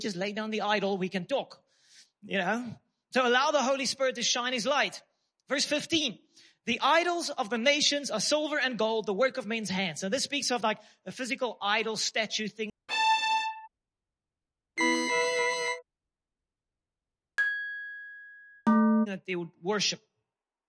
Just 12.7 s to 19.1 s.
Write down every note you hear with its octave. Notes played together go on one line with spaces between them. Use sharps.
A5
B3 E4 B5 B6 C7
B4 E5
G#6
A3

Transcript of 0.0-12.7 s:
just lay down the idol, we can talk. You know? So allow the Holy Spirit to shine His light. Verse 15. The idols of the nations are silver and gold, the work of men's hands. Now this speaks of like a physical idol statue thing